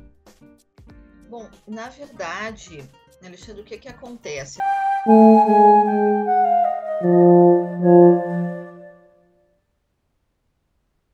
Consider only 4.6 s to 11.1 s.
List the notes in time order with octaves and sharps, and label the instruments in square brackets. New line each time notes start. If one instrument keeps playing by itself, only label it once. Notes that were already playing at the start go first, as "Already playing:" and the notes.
Already playing: [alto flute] G5
[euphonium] A3 [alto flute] G#5
[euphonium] G#3 [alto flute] G#5
[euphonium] G#3 [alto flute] G5
[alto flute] F#5
F5
D#5
D#5
[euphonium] F3 [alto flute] D5
[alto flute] D#5
D5
[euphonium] F3 [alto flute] C#5
[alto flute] D5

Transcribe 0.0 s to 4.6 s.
Bom, na verdade, Alexandre, o que que acontece?